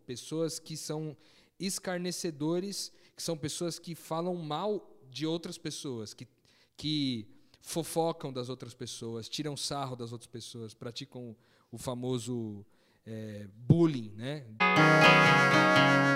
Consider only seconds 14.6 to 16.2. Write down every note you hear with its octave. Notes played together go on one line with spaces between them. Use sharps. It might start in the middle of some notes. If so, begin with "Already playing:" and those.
Already playing: F#3 B3 F#4 G#4
D#3 C#4
F#3 B3 G#4
C#3
F#3 D#4
C#3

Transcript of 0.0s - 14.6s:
pessoas que são escarnecedores, que são pessoas que falam mal de outras pessoas, que, que fofocam das outras pessoas, tiram sarro das outras pessoas, praticam o famoso é, bullying, né?